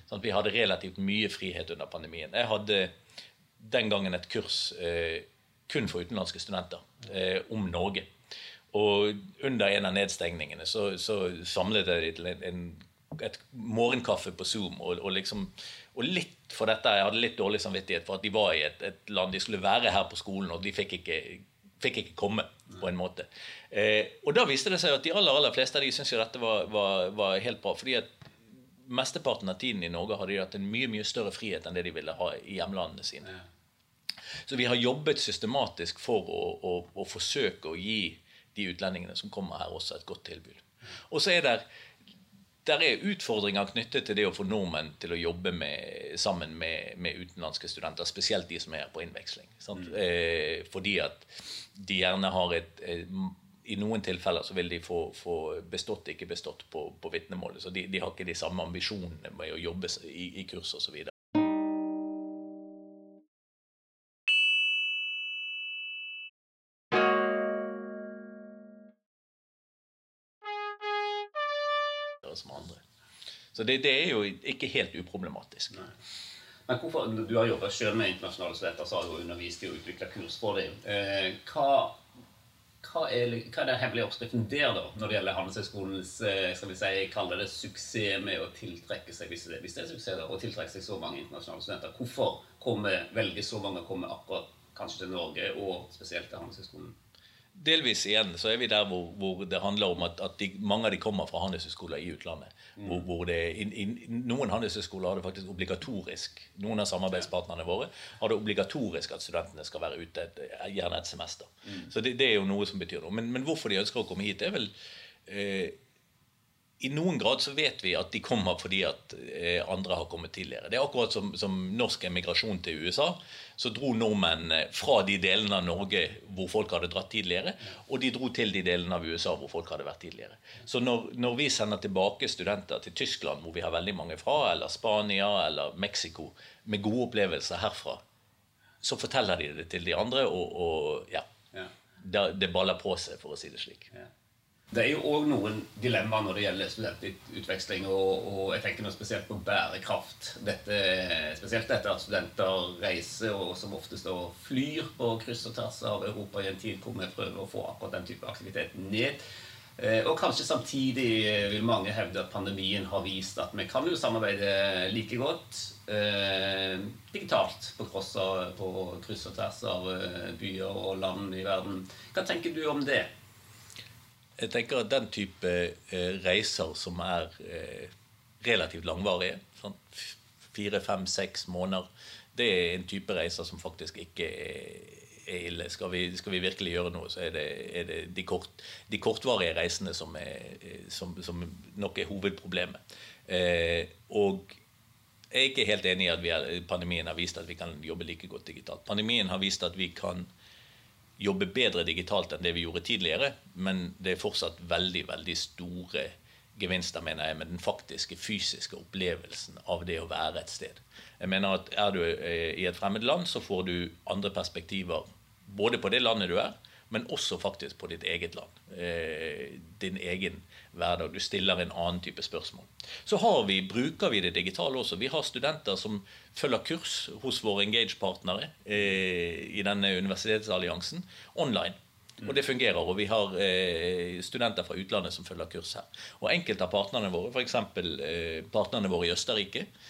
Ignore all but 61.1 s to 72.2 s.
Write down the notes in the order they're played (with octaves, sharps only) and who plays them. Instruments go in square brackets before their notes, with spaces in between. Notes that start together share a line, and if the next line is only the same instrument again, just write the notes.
[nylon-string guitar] G3 D#4
[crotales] E7 F#7
[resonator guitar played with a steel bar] G#3 A#3 F#4 C#5 D#5 F5
[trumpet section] G#4
G#4
D5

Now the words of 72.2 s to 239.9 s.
som andre. Så det, det, er jo ikke helt uproblematisk. Nei. Men hvorfor, Du har jobbet selv med internasjonale studenter, så har du undervist i å utvikle kurs for dem. Eh, hva hva er, hva er den hemmelige oppskriften der, da, når det gjelder Handelshøyskolens eh, skal vi si, kalle det suksess med å tiltrekke seg hvis det, hvis det er suksess da, å tiltrekke seg så mange internasjonale studenter? Hvorfor kommer, velger så mange å komme akkurat kanskje til Norge, og spesielt til Handelshøyskolen? Delvis igjen så er vi der hvor, hvor det handler om at, at de, mange av de kommer fra handelshøyskoler i utlandet. Mm. Hvor, hvor det, in, in, noen handelshøyskoler har det faktisk obligatorisk Noen av samarbeidspartnerne våre har det obligatorisk at studentene skal være ute gjerne et semester. Mm. Så det, det, er jo noe som betyr noe. Men, men, hvorfor de ønsker å komme hit, det er vel eh, i noen grad så vet vi at de kommer fordi at eh, andre har kommet tidligere. Det er akkurat som, som norsk emigrasjon til USA. Så dro nordmenn eh, fra de delene av Norge hvor folk hadde dratt tidligere, og de dro til de delene av USA hvor folk hadde vært tidligere. Så når, når vi sender tilbake studenter til Tyskland, hvor vi har veldig mange fra, eller Spania eller Mexico, med gode opplevelser herfra, så forteller de det til de andre, og, og ja. ja. Det, det baller på seg, for å si det slik. Ja. Det er jo òg noen dilemmaer når det gjelder studentutveksling, og, og, jeg tenker nå spesielt på bærekraft. Dette, spesielt dette at studenter reiser og som oftest og flyr på kryss og tvers av Europa i en tid hvor vi prøver å få akkurat den type aktivitet ned. Eh, og kanskje samtidig vil mange hevde at pandemien har vist at vi kan jo samarbeide like godt eh, digitalt på, av, på kryss og tvers av eh, byer og land i verden. Hva tenker du om det? Jeg tenker at den type eh, reiser som er eh, relativt langvarige, sånn fire, fem, seks måneder, det er en type reiser som faktisk ikke er, ille. Skal vi, skal vi, virkelig gjøre noe, så er det, er det de, kort, de, kortvarige reisene som, er, som, som, nok er hovedproblemet. Eh, og jeg er ikke helt enig i at er, pandemien har vist at vi kan jobbe like godt digitalt. Pandemien har vist at vi kan jobbe bedre digitalt enn det vi gjorde tidligere, men det er fortsatt veldig, veldig store gevinster, mener jeg, med den faktiske fysiske opplevelsen av det å være et sted. Jeg mener at Er du eh, i et fremmed land, så får du andre perspektiver både på det landet du er, men også faktisk på ditt eget land. Eh, din egen hverdag. Du stiller en annen type spørsmål. Så vi, bruker vi det digitale også. Vi har studenter som følger kurs hos våre Engage-partnere eh, i denne universitetsalliansen online. Og det fungerer. Og vi har eh, studenter fra utlandet som følger kurs her. Og enkelte av partnerne våre, f.eks. Eh, partnerne våre i Østerrike,